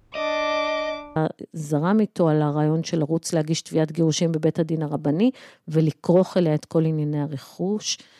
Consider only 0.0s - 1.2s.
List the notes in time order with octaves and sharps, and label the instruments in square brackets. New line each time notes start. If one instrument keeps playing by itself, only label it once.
[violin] D4 D6 [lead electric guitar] D#5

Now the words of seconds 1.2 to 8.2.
זרם איתו על הרעיון של לרוץ להגיש תביעת גירושים בבית הדין הרבני ולכרוך אליה את כל ענייני הרכוש.